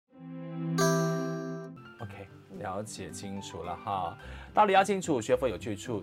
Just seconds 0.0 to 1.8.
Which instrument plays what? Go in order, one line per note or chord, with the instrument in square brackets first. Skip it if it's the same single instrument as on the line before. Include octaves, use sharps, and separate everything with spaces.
[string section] E3 C4
[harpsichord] E4 G4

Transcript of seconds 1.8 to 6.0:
OK，了解清楚了哈，道理要清楚，学佛有去处。